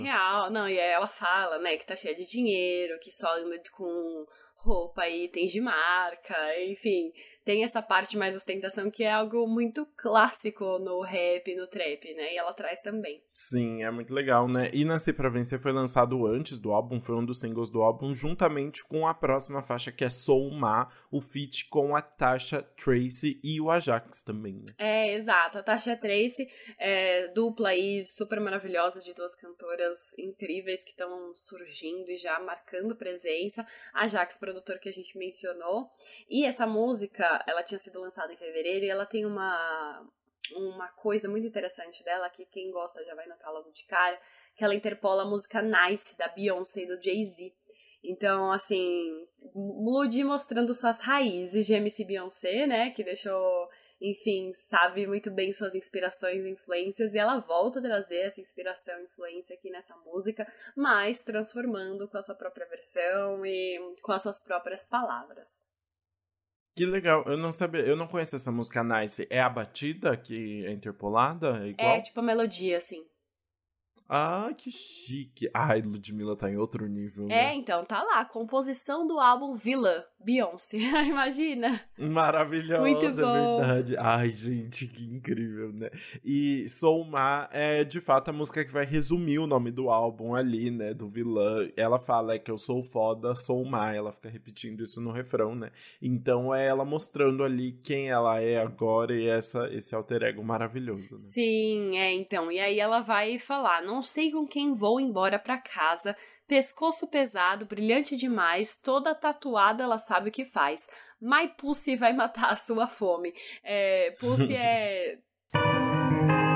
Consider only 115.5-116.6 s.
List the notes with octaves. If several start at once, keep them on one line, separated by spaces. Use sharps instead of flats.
D#3 B4 D5
C4
D#3
D#3
C4 G#4 C5